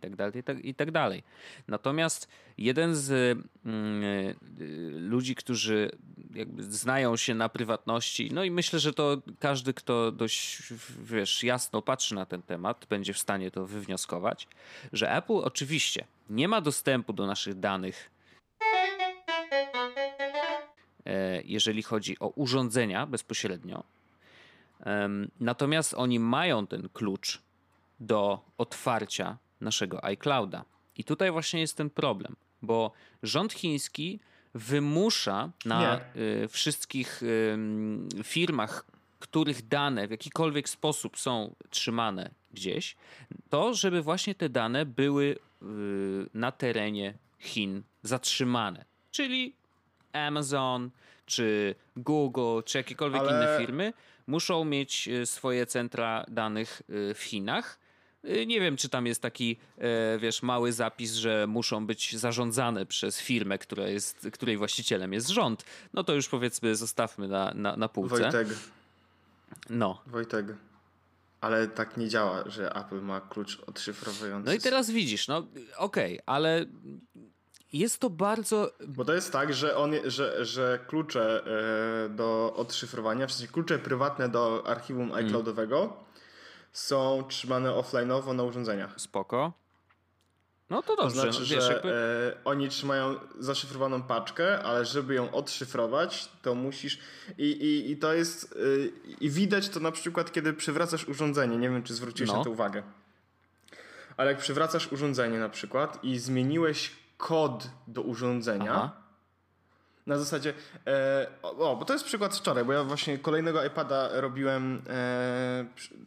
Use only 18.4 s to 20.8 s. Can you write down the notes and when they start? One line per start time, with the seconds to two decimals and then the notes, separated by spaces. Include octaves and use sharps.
18.61 A4
18.73 F#4
18.83 G4
18.99 F#4
19.28 E4
19.52 C#4
19.74 B3
19.96 C#4
20.19 C#4
20.34 D4
20.43 E4
20.49 D4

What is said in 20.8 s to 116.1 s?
e, jeżeli chodzi o urządzenia bezpośrednio. Natomiast oni mają ten klucz do otwarcia naszego iClouda. I tutaj właśnie jest ten problem, bo rząd chiński wymusza na. E, wszystkich firmach, których dane w jakikolwiek sposób są trzymane gdzieś, to żeby właśnie te dane były na terenie Chin zatrzymane. Czyli Amazon, czy Google, czy jakiekolwiek Ale... inne firmy muszą mieć e, swoje centra danych e, w Chinach. E, nie wiem, czy tam jest taki, wiesz, mały zapis, że muszą być zarządzane przez firmę, która jest, której właścicielem jest rząd. No to już powiedzmy zostawmy na, na, na półce. Wojtek. No. Wojtek. Ale tak nie działa, że Apple ma klucz odszyfrowujący. No i teraz widzisz, no okej, okay, ale jest to bardzo. Bo to jest tak, że, on, że, że klucze e, do odszyfrowania, w sensie klucze prywatne do archiwum mm. iCloudowego są trzymane offline'owo na urządzeniach. Spoko. No to dobrze. To znaczy, no, wiesz, że jakby... e, oni trzymają zaszyfrowaną paczkę, ale żeby ją odszyfrować, to musisz. I, i, i to jest. E, I widać to na przykład, kiedy przywracasz urządzenie. Nie wiem, czy zwróciłeś no. na to uwagę ale jak przywracasz urządzenie na przykład i zmieniłeś kod do urządzenia, Aha. na zasadzie, e, o, bo to jest przykład wczoraj, bo ja właśnie kolejnego iPada robiłem, e,